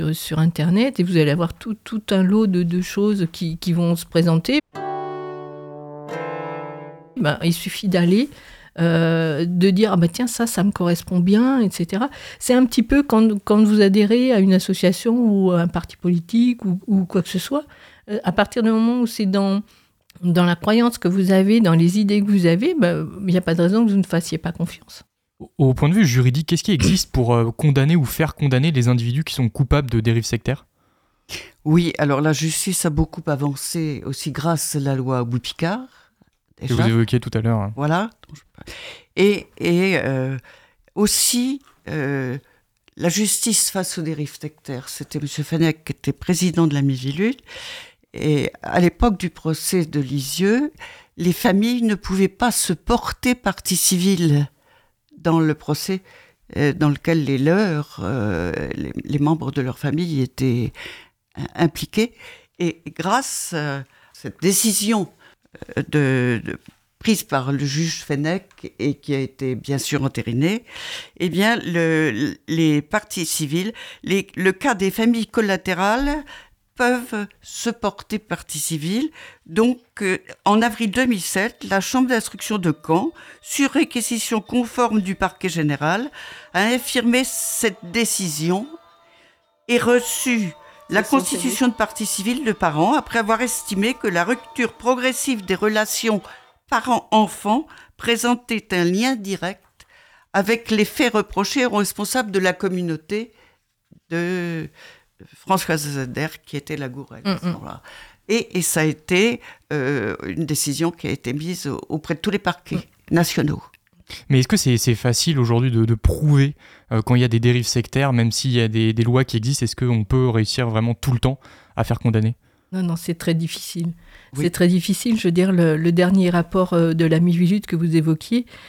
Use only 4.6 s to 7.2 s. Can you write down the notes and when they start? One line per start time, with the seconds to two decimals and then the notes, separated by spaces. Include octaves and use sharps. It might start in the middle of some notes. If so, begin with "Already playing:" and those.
4.75 D3 E4 F#4 G4
6.09 E3 F4 A#4 C5